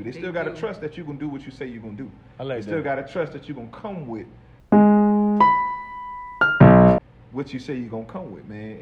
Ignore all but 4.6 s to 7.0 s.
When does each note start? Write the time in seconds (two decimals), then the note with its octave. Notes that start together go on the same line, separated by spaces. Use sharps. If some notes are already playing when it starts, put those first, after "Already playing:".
4.72 G#3
5.40 B5
6.41 F6
6.60 B1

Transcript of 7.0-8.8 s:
what you say you're gonna come with, man.